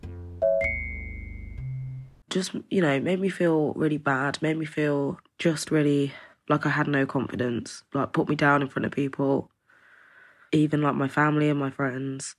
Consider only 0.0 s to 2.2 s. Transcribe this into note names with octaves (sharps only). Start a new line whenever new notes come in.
F2
F3 C#5 E5
G1 D2 C7 C#7
C3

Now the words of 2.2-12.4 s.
Just, you know, made me feel really bad. Made me feel just really like I had no confidence. Like put me down in front of people. Even like my family and my friends.